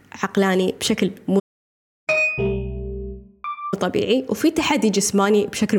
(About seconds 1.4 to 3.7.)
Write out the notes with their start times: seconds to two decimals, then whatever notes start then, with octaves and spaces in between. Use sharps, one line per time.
2.09 D#5 D#7
2.38 B1 G3 A3
3.44 D6